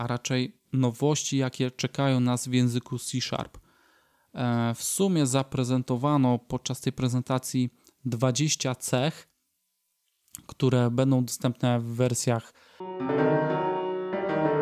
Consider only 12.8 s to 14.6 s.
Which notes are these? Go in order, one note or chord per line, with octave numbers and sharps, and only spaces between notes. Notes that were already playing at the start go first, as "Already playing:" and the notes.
Already playing: F#3
C3
D3
D#3
F#3
G3
D#3
D3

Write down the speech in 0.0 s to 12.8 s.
a raczej nowości, jakie czekają nas w języku C Sharp. E, w sumie zaprezentowano podczas tej prezentacji 20 cech, które będą dostępne w wersjach